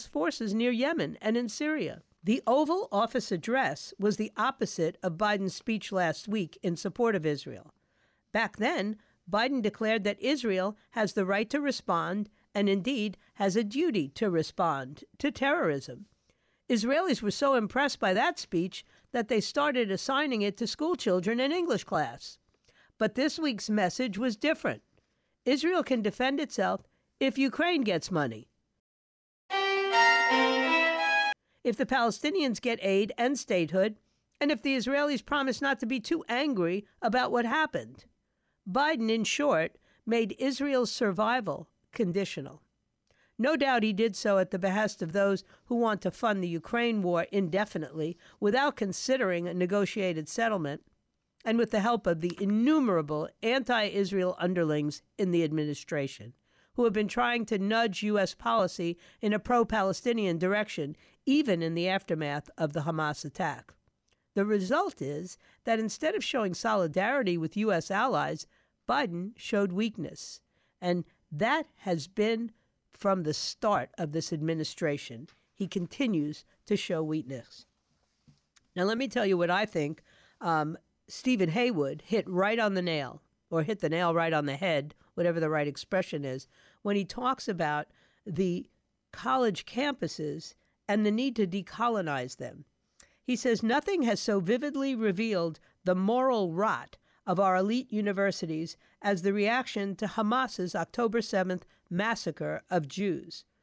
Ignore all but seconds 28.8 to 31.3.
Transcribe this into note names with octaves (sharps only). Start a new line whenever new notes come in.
G4
F5 A#5
C4 A#4
E4 E5
G#5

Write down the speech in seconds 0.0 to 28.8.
forces near Yemen and in Syria. The Oval Office address was the opposite of Biden's speech last week in support of Israel. Back then, Biden declared that Israel has the right to respond and indeed has a duty to respond to terrorism. Israelis were so impressed by that speech that they started assigning it to schoolchildren in English class. But this week's message was different. Israel can defend itself if Ukraine gets money,